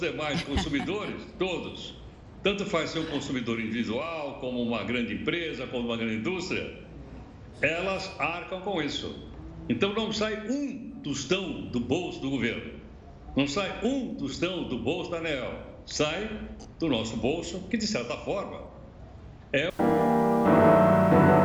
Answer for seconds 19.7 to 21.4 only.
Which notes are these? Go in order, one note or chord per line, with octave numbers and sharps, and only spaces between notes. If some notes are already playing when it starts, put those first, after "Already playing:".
E3 G3 A#3 D4 G4
G2 D#3 F#3 A3 D4
G2 D3 F#3 B3 E4